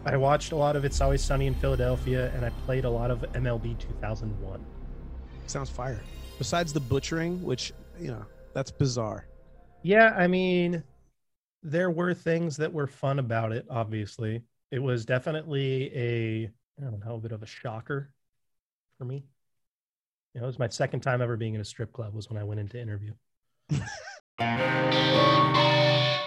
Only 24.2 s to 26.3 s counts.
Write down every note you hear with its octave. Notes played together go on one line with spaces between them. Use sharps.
A#2 F5
C3 D#3 C5
D3 G4 C5
A2 D5 C#6
E4 F#4 D5 A#5 C6